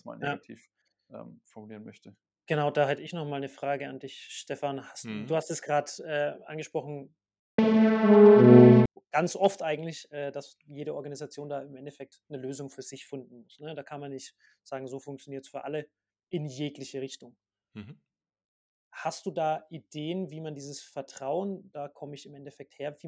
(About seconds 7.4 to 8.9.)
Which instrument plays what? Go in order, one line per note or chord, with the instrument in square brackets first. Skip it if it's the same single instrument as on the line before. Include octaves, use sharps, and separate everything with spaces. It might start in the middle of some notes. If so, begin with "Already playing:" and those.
[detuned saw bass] A3
[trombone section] G#3
B2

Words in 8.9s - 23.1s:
ganz oft eigentlich, äh, dass jede Organisation da im Endeffekt eine Lösung für sich finden muss. Ne? Da kann man nicht sagen, so funktioniert es für alle in jegliche Richtung. Mhm. Hast du da Ideen, wie man dieses Vertrauen, da komme ich im Endeffekt her, wie